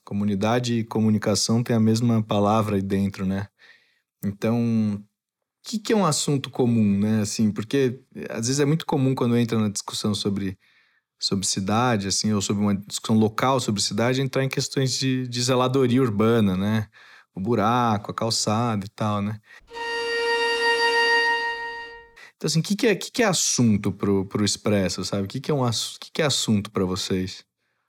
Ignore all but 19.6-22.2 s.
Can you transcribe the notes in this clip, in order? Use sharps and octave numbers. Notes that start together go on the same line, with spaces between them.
A#4 A#5